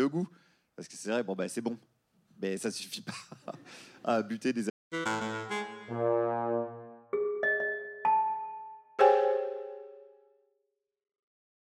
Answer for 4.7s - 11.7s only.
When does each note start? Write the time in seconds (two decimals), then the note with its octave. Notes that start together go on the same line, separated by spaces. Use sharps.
4.92 E3
5.06 A2
5.21 A2
5.50 G#3
5.89 A#2
7.13 G#4
7.43 D#5
7.60 D#5
8.05 A5
8.99 G4 G#4 C5 C#5 G5 G#5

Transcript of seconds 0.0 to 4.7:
le goût. Parce que c'est vrai, bon, bah, c'est bon. Mais ça suffit pas à buter des